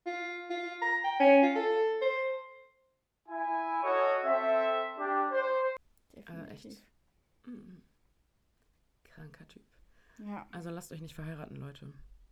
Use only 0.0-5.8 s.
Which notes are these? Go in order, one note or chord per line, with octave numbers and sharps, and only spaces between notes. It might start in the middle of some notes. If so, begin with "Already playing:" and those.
F4
F4
A#5
G5
C#4
F4
A4
C5
E4 G#5
F#4 A4 C#5 D#5
C4 A4 E5
D4 G4
C5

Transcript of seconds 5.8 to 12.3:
Definitiv. echt. Mhm. Kranker Typ. Ja, Also lasst euch nicht verheiraten, Leute.